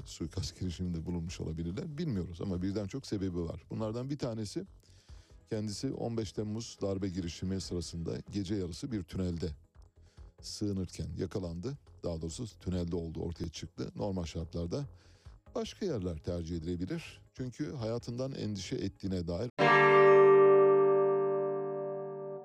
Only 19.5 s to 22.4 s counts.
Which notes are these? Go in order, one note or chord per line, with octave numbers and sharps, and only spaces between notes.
D3 G3 A#3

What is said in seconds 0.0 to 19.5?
suikast girişiminde bulunmuş olabilirler? Bilmiyoruz ama birden çok sebebi var. Bunlardan bir tanesi kendisi 15 Temmuz darbe girişimi sırasında gece yarısı bir tünelde sığınırken yakalandı. Daha doğrusu tünelde olduğu ortaya çıktı. Normal şartlarda başka yerler tercih edilebilir. Çünkü hayatından endişe ettiğine dair